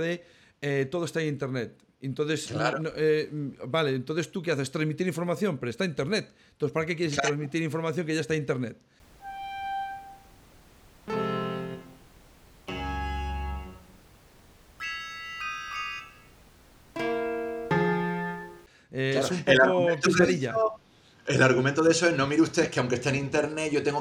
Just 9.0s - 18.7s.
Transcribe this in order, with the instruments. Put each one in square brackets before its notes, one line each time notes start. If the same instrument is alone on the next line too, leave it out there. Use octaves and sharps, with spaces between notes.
[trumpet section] G5
[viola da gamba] C3 F3 [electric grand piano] G#3 A4
[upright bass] C#2 [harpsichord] F#2 [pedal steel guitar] F#3 [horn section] G#5
[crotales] E6 G#6 B6 C#7 E7 F7
D#6 G6 D#7
D6 D#6 C#7 F7
[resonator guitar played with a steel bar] A#3 E4
[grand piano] F3 [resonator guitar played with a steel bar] G#4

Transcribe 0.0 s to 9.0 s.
de eh, todo está en Internet. Entonces, eh, vale, entonces tú qué haces? Transmitir información, pero está Internet. Entonces, ¿para qué quieres transmitir información que ya está en Internet?